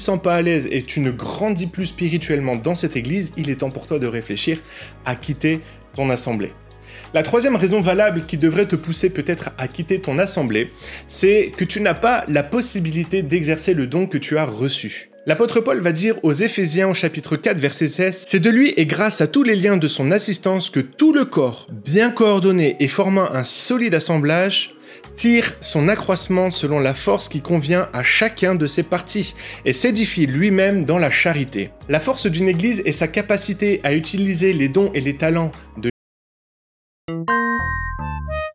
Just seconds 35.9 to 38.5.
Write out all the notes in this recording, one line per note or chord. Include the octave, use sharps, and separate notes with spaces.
E3
A#3 C6 G6 A#6
E1
D2 A5
D#5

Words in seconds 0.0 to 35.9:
sens pas à l'aise et tu ne grandis plus spirituellement dans cette église, il est temps pour toi de réfléchir à quitter ton assemblée. La troisième raison valable qui devrait te pousser peut-être à quitter ton assemblée, c'est que tu n'as pas la possibilité d'exercer le don que tu as reçu. L'apôtre Paul va dire aux Éphésiens au chapitre 4 verset 16, C'est de lui et grâce à tous les liens de son assistance que tout le corps, bien coordonné et formant un solide assemblage, tire son accroissement selon la force qui convient à chacun de ses parties et s'édifie lui-même dans la charité. La force d'une église est sa capacité à utiliser les dons et les talents de